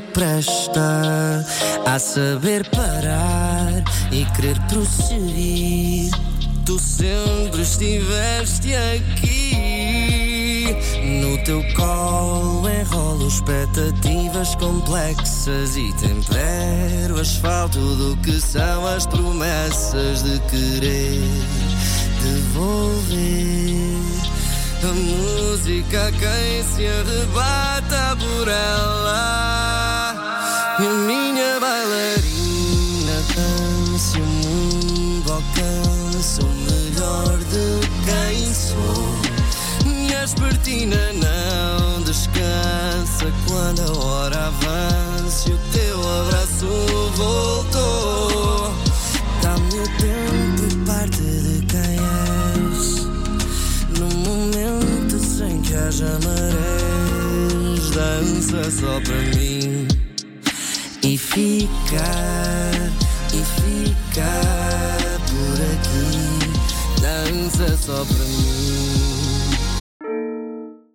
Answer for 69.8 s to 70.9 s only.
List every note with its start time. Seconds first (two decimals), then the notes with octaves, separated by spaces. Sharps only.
70.01 D#4
70.04 A4
70.08 A#3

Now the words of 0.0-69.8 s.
presta, a saber parar e querer prosseguir. Tu sempre estiveste aqui. No teu colo enrolo expectativas complexas e tempero asfalto do que são as promessas de querer devolver. A música quem se arrebata por ela e a minha bailarina dança o mundo alcança o melhor de quem sou. Minha espertina não descansa quando a hora avança e o teu abraço voltou. Dá-me o tempo marés Dança só para mim. E fica, e fica por aqui. Dança só para mim.